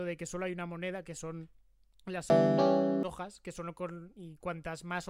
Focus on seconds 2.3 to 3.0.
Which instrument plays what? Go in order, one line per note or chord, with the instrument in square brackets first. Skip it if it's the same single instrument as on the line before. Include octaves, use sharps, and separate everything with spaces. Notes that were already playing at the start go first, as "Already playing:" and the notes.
Already playing: [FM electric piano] D3 G3 B3 D4 [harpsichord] E3
[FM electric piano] G3 C#4 G4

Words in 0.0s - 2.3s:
de que solo hay una moneda que son las